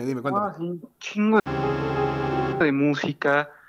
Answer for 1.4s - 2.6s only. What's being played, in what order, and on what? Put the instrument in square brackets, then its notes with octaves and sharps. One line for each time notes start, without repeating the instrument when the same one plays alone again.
[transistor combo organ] D2 C#3 E3 G#3 C4 [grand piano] G4
[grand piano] G#4
A4
G4
G#4
G#4
G4
F#4
G4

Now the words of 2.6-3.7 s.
de música.